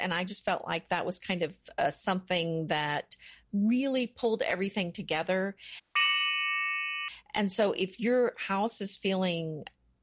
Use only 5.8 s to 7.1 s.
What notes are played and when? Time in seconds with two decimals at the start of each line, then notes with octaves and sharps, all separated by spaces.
5.95 D6 A#6 C#7 D#7 E7 F#7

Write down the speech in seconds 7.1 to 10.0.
And so if your house is feeling